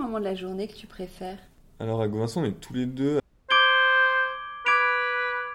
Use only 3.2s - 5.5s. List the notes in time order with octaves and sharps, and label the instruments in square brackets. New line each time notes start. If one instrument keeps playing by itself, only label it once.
[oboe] C5 [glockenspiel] D6 G#6 D7 G7
[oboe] B4 [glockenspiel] D6 G#6 D7 F7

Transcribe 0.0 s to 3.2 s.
moment de la journée que tu préfères? Alors à Vincent, on est tous les deux